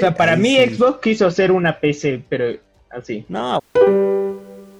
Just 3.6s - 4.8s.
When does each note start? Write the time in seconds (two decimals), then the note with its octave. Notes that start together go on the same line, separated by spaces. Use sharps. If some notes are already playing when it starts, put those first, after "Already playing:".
3.75 B4
3.81 G4
3.87 G3